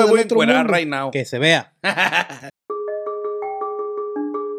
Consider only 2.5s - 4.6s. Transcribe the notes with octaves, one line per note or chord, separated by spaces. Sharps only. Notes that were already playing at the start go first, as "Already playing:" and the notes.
G#4
D#5
G#4
G#4
G5
G#4
G#4
G#4
D4
G#4